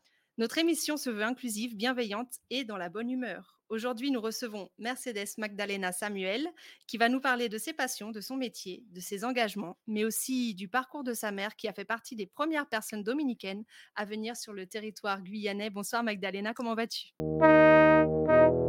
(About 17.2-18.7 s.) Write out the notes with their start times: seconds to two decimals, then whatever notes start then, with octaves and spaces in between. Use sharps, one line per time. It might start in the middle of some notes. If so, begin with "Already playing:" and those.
Already playing: D#2 D#3
17.42 D#4
18.27 E2 B2 D#4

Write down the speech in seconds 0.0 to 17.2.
Notre émission se veut inclusive, bienveillante et dans la bonne humeur. Aujourd'hui, nous recevons Mercedes Magdalena Samuel, qui va nous parler de ses passions, de son métier, de ses engagements, mais aussi du parcours de sa mère, qui a fait partie des premières personnes dominicaines à venir sur le territoire guyanais. Bonsoir Magdalena, comment vas-tu?